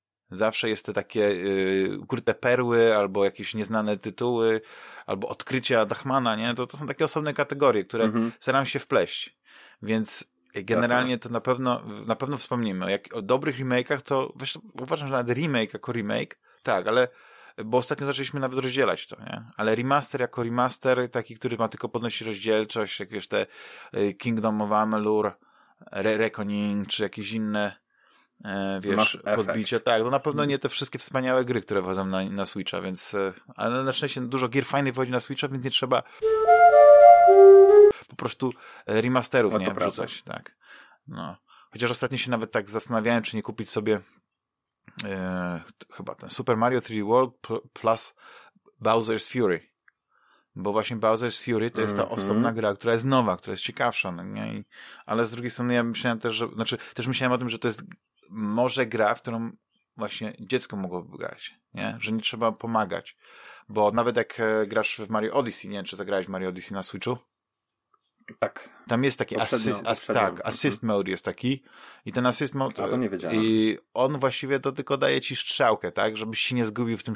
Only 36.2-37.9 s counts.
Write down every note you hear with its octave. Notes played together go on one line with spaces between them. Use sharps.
A4
F5
D5
F5
G4
G#4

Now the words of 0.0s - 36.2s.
Zawsze jest te takie yy, ukryte perły, albo jakieś nieznane tytuły, albo odkrycia Dachmana, nie? To, to są takie osobne kategorie, które mhm. staram się wpleść. Więc Generalnie Jasne. to na pewno, na pewno wspomnimy. Jak o dobrych remake'ach, to wiesz, uważam, że nawet remake jako remake, tak, ale bo ostatnio zaczęliśmy nawet rozdzielać to, nie? Ale remaster jako remaster, taki, który ma tylko podnosić rozdzielczość, jak wiesz, te y, Kingdom of Amalur, Re Reckoning, czy jakieś inne e, wiesz, podbicie. Tak, to na pewno nie te wszystkie wspaniałe gry, które wchodzą na, na Switcha, więc e, ale na szczęście dużo gier fajnych wchodzi na Switcha, więc nie trzeba